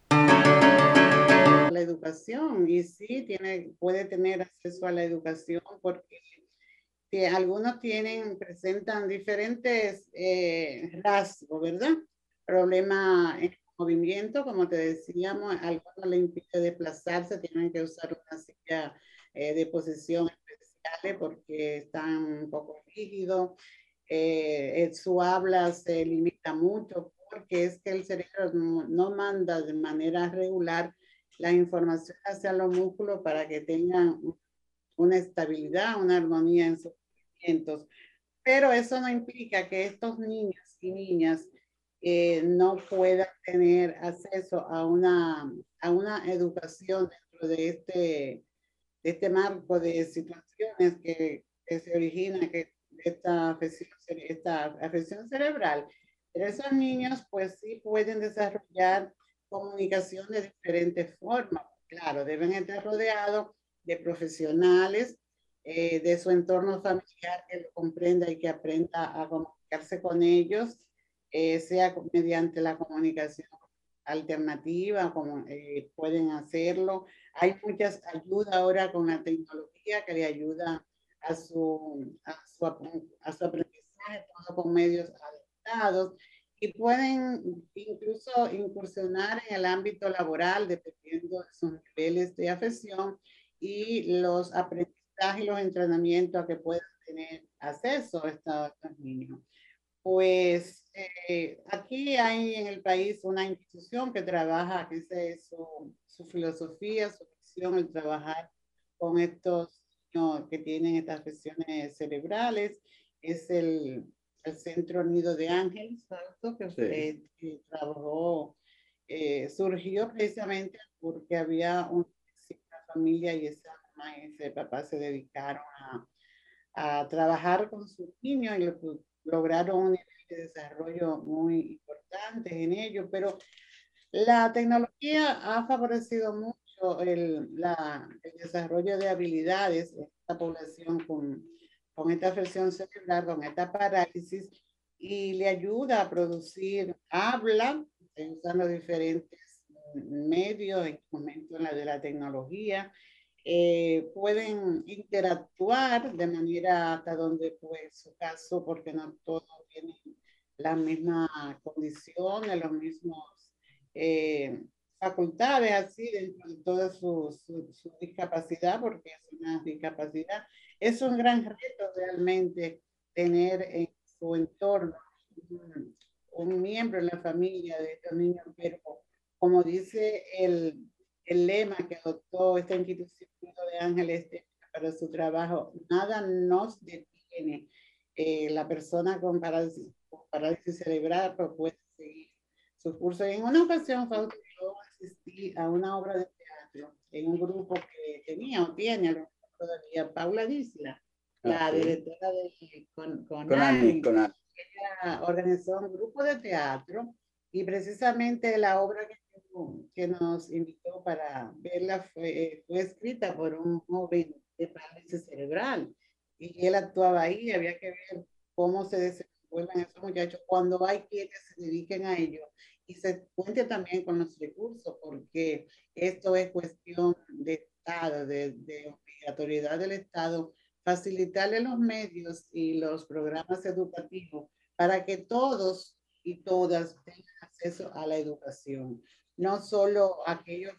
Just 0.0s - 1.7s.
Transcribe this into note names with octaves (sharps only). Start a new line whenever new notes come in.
D3
F#3 A3 C#4
D3
F#3 A3 C#4
D3
F#3 A3 C#4
D3
F#3 A3 C#4
D3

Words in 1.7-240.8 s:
la educación y sí tiene, puede tener acceso a la educación porque algunos tienen, presentan diferentes eh, rasgos, ¿verdad? Problema en movimiento, como te decíamos, algunos le impide desplazarse, tienen que usar una silla eh, de posición especial porque están un poco rígidos. Eh, su habla se limita mucho porque es que el cerebro no, manda de manera regular la información hacia los músculos para que tengan una estabilidad, una armonía en sus movimientos. Pero eso no implica que estos niños y niñas eh, no puedan tener acceso a una, a una educación dentro de este, de este marco de situaciones que, que se origina que esta afección, esta afección cerebral pero esos niños pues sí pueden desarrollar comunicación de diferentes formas. Claro, deben estar rodeados de profesionales eh, de su entorno familiar que lo comprenda y que aprenda a comunicarse con ellos, eh, sea mediante la comunicación alternativa, como eh, pueden hacerlo. Hay muchas ayudas ahora con la tecnología que le ayuda a su, a su, a su aprendizaje, todo con medios y pueden incluso incursionar en el ámbito laboral dependiendo de sus niveles de afección y los aprendizajes y los entrenamientos a que puedan tener acceso estos, niños. Pues eh, aquí hay en el país una institución que trabaja, que es su, su filosofía, su visión, el trabajar con estos niños que tienen estas afecciones cerebrales. Es el el Centro Nido de Ángeles, que, trabajó, eh, surgió precisamente porque había una familia y esa mamá y ese papá se dedicaron a, a trabajar con sus niños y lograron un nivel de desarrollo muy importante en ello, pero la tecnología ha favorecido mucho el, la, el desarrollo de habilidades en esta población con con esta afección cerebral, con esta parálisis, y le ayuda a producir habla, usando diferentes medios, en momento en la de la tecnología, eh, pueden interactuar de manera hasta donde pues su caso, porque no todos tienen la misma condiciones, los mismos eh, facultades así dentro de toda su, su, discapacidad, porque es una discapacidad. Es un gran reto realmente tener en su entorno un, miembro en la familia de estos niños, pero como dice el, el lema que adoptó esta institución de Ángeles para su trabajo, nada nos detiene. Eh, la persona con parálisis, con parálisis cerebral pues, puede seguir su curso. En una ocasión, Fausto, yo asistí a una obra de teatro en un grupo que tenía o tiene todavía Paula Disla, la ah, directora de con, con, Ella organizó un grupo de teatro y precisamente la obra que, que nos invitó para verla fue, fue escrita por un joven de parálisis cerebral. y él actuaba ahí, había que ver cómo se esos muchachos cuando hay quienes se dediquen a ello y se cuente también con los recursos, porque esto es cuestión de Estado, de, de obligatoriedad del Estado, facilitarle los medios y los programas educativos para que todos y todas tengan acceso a la educación, no solo aquellos